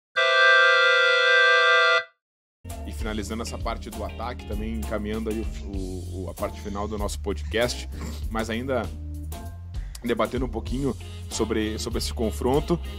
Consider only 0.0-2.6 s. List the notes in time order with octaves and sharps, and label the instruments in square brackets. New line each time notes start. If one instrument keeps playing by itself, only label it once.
[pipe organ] B4 C5 E5 D6 F6 G6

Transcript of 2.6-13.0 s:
ir finalizando essa parte do ataque, também encaminhando aí o, o, a parte final do nosso podcast, mas ainda debatendo um pouquinho sobre, sobre esse confronto.